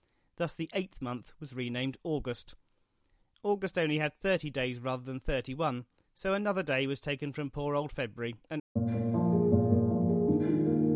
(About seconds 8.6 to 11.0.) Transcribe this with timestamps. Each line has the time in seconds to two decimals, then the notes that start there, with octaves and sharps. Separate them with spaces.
8.75 A#2
8.94 A#2
9.14 F3
9.32 G#3
9.52 A#2
9.71 A#2
9.91 F3
10.09 G#3
10.28 D#3
10.47 F4
10.66 A#3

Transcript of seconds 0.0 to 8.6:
Thus, the eighth month was renamed August. August only had 30 days rather than 31, so another day was taken from poor old February and